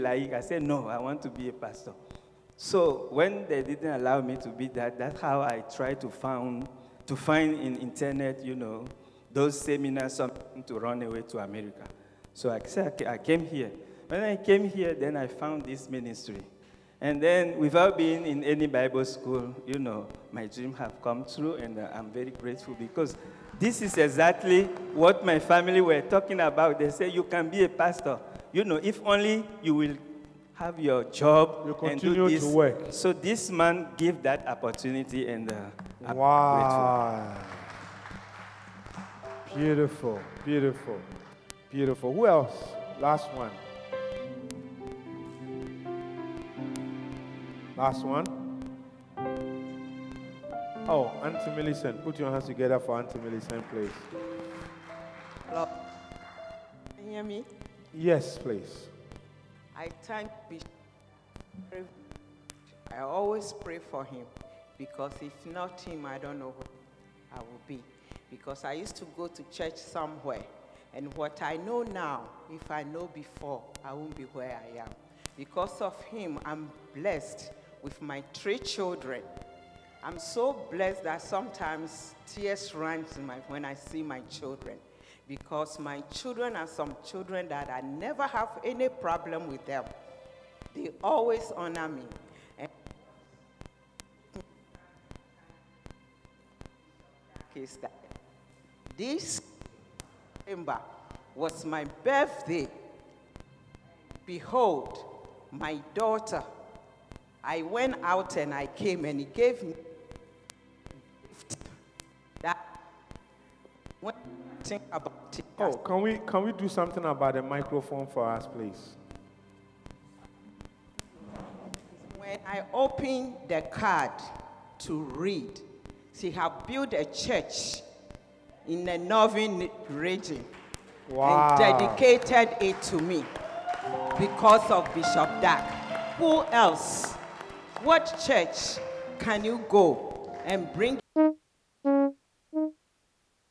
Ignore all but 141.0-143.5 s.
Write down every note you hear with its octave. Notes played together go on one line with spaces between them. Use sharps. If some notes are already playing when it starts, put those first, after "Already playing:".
D#4
C#4
D#4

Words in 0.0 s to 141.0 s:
laïque. I said no, I want to be a pastor. So when they didn't allow me to be that, that's how I tried to find to find in internet, you know, those seminars something to run away to America. So I said I came here. When I came here, then I found this ministry. And then, without being in any Bible school, you know, my dream have come true, and uh, I'm very grateful because this is exactly what my family were talking about. They say you can be a pastor, you know, if only you will have your job You and do continue to work. So this man gave that opportunity, and uh, I'm Wow. Beautiful, beautiful, beautiful. Who else? Last one. Last one. Oh, Auntie Millicent. Put your hands together for Auntie Millicent, please. Hello. Can you hear me? Yes, please. I thank Bishop. I always pray for him because if not him, I don't know who I will be. Because I used to go to church somewhere, and what I know now, if I know before, I won't be where I am. Because of him, I'm blessed with my three children. I'm so blessed that sometimes tears run my, when I see my children. Because my children are some children that I never have any problem with them. They always honor me. And this September was my birthday. Behold, my daughter. I went out and I came and he gave me gift that when I think about it, Oh, can we can we do something about the microphone for us, please? When I opened the card to read, she had built a church in the northern region Wow. and dedicated it to me because of Bishop Dag. Who else? What church can you go and bring